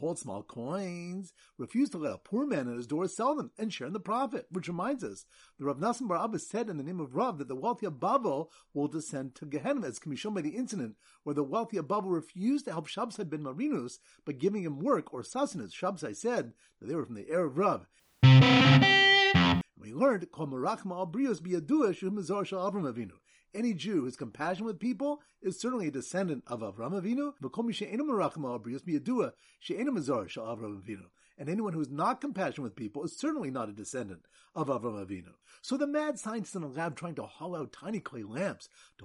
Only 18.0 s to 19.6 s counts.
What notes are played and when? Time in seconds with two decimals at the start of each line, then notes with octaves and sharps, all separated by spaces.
18.23 C3
18.42 C4 B4
18.61 C#3 C4
18.82 G4
19.35 F2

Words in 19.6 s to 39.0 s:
And we learned, Kol Merachma al Brios Biyadua Shum Shal Avram Avinu. Any Jew who has compassion with people is certainly a descendant of Avram Avinu. And anyone who is not compassionate with people is certainly not a descendant of Avram Avinu. So the mad scientist in a lab trying to haul out tiny clay lamps to